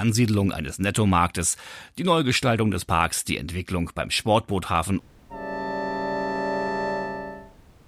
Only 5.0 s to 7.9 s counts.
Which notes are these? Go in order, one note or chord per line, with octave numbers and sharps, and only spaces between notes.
F#1 C#3 G3 D5 E5 A5